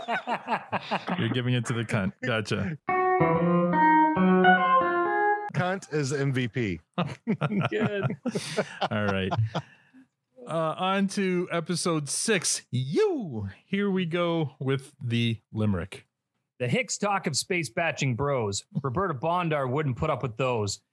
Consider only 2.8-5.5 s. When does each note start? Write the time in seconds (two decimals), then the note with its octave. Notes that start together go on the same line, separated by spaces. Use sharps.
2.89 F#4
3.20 E3
3.36 F3
3.73 D#4
4.17 F#3
4.44 F#5
4.57 C5
4.81 F4
5.05 G#4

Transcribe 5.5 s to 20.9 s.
cunt is MVP. Good. All right. Uh, on to episode six. You. Here we go with the limerick. The Hicks talk of space batching bros. Roberta Bondar wouldn't put up with those.